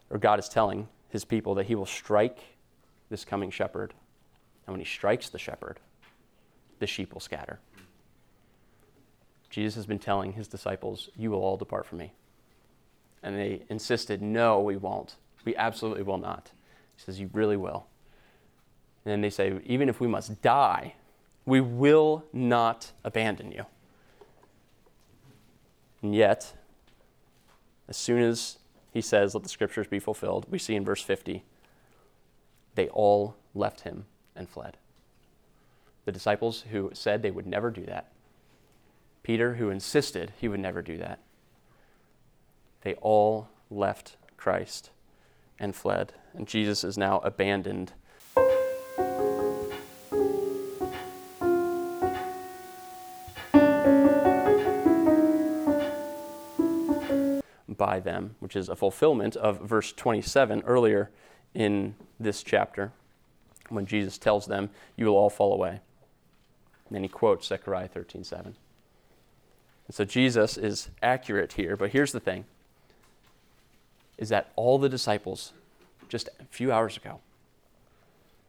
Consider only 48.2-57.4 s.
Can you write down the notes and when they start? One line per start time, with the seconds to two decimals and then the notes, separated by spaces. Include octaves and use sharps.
48.37 C5
48.98 F#4
49.19 G#4
49.39 G#4
50.12 G#4
50.19 G4
50.81 F#4
51.41 F4
52.02 F#4
53.54 D4
53.85 C#4
54.04 D4
54.25 F#4
54.46 G#4
54.65 F#4
54.85 E4
55.06 D#4
55.67 D4
56.59 E4
56.89 D4
57.09 C#4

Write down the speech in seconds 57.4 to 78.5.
by them, which is a fulfillment of verse 27 earlier in this chapter when Jesus tells them, You will all fall away. And then he quotes Zechariah 13 7. And so Jesus is accurate here, but here's the thing is that all the disciples, just a few hours ago,